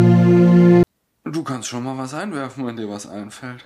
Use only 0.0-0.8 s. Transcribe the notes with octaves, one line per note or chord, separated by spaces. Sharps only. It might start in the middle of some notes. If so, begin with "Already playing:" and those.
Already playing: A#2 F3 F4